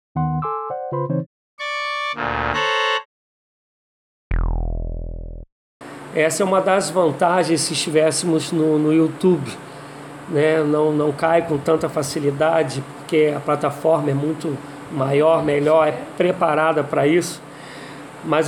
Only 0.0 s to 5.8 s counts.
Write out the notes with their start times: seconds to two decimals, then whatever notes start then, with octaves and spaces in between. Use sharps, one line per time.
0.15 D#2 D#3 B3 F#5 C6
0.42 A4 G#5 C6 D6 E6
0.70 C5 D5 F#5
0.92 C#3 F4 B4 C5 B5 C6
1.09 C#3 E3 C4 D#4 C5 C#5
1.59 D5 C#6 D6
2.15 D2 A#2
2.54 A4 C5 C#5 A#5 F#6
4.31 E1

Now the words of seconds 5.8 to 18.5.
Essa é uma das vantagens se estivéssemos no, no YouTube, né, não não cai com tanta facilidade porque a plataforma é muito maior, melhor, é preparada para isso. Mas